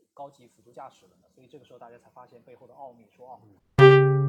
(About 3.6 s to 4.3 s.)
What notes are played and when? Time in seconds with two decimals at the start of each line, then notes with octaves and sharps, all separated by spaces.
3.79 C#3 G4